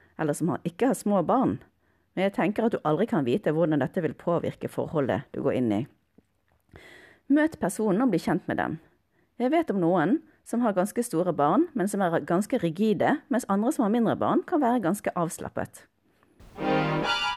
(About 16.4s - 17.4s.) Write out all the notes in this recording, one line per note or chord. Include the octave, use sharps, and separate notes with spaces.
D#3 G3 G#3 C4 F4 G4
G#5 A#5 B5 D6 F6 F#6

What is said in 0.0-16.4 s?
eller som ikke har små barn, men jeg tenker at du aldri kan vite hvordan dette vil påvirke forholdet du går inn i. Møt personen og bli kjent med dem. Jeg vet om noen som har ganske store barn, men som er ganske rigide, mens andre som har mindre barn, kan være ganske avslappet.